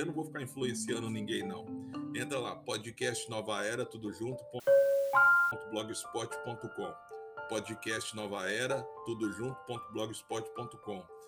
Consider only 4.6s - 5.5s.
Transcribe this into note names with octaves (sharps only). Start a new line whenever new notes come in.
C#5
G#5 C6 F6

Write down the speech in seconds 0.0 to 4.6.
Eu não vou ficar influenciando ninguém, não. Entra lá, podcast Nova Era, tudo junto,